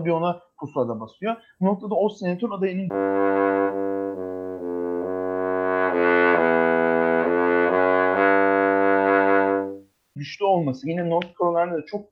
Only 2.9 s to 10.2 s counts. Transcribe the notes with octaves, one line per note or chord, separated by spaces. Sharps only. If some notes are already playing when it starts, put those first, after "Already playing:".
Already playing: G2
G2
F#2
F2
F#2
F2
E2
F2
F#2
G2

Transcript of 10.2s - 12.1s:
güçlü olması, yine North Carolina'da çok